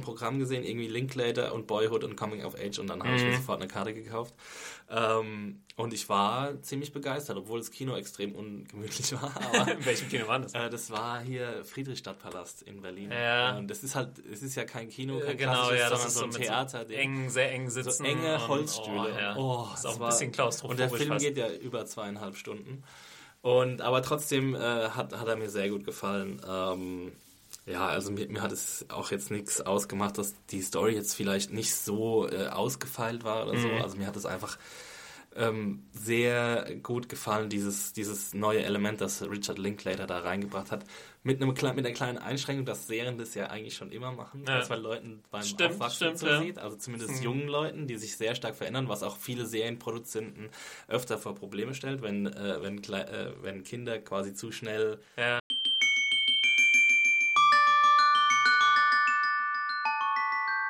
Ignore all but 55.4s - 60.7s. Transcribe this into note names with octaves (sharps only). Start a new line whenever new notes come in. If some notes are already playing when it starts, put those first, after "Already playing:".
G7
G7
C#7
C#7
G7
G7
D7
D7
D7
D7
D7
D7
D6
A6
D6
D6
F#6
G7
C#7
F#6
D6
A6
A6
E7
A6
A6
A6
F#6
A5
C#6
B6
B6
G6